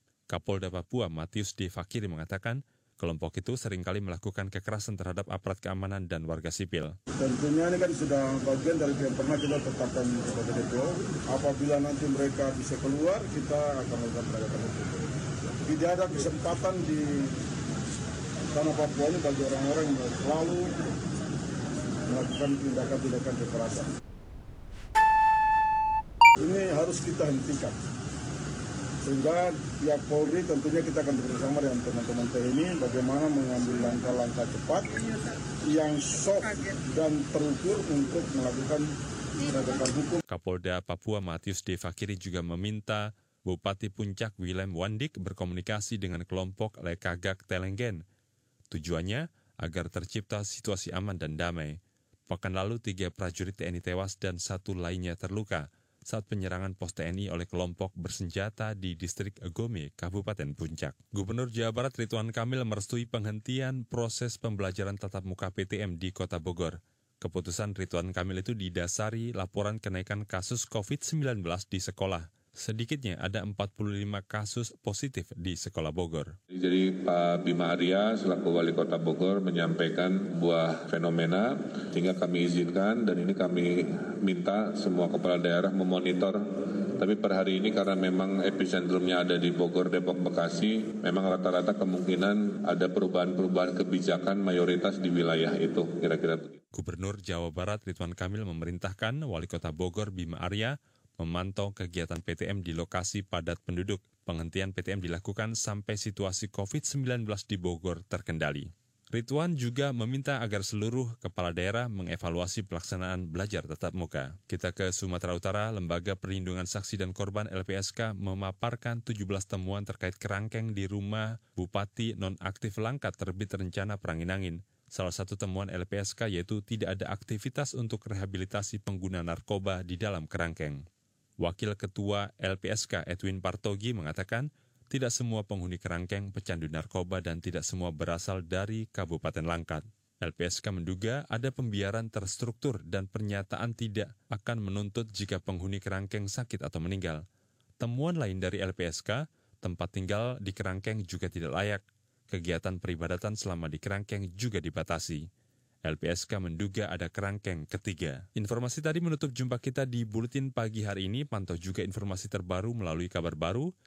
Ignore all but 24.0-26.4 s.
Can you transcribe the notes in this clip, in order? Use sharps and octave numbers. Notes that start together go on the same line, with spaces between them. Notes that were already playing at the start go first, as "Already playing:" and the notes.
A5
A#5 D7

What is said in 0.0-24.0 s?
Kapolda Papua Matius D. Fakiri mengatakan Kelompok itu sering kali melakukan kekerasan terhadap aparat keamanan dan warga sipil. Tentunya ini kan sudah bagian dari yang pernah kita tetapkan sebagai DPO. Apabila nanti mereka bisa keluar, kita akan melakukan penegakan hukum. Tidak ada kesempatan di tanah Papua ini bagi orang-orang yang selalu melakukan tindakan-tindakan kekerasan.